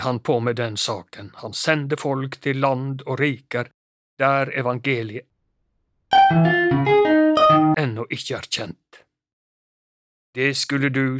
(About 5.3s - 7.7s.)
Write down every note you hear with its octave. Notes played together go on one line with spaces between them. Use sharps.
G5
E3
F4
C#3
G#4
D#4
D#5
D#3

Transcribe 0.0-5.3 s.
han på med den saken, han sender folk til land og riker der evangeliet